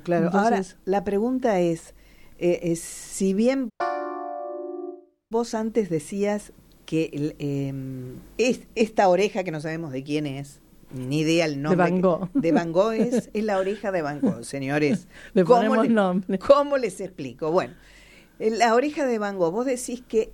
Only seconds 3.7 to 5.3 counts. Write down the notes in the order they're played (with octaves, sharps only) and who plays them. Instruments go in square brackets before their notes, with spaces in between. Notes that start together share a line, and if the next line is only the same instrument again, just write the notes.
[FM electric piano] D4 F4 F#4 D5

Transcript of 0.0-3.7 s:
claro. Entonces- Ahora, la pregunta es, eh, es, si bien